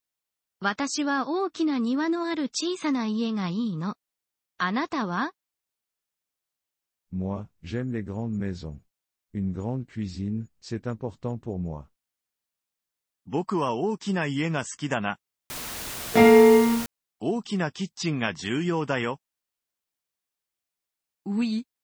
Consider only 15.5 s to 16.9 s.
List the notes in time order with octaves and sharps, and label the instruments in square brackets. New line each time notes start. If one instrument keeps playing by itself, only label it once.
[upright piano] A#3 F5 [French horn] A4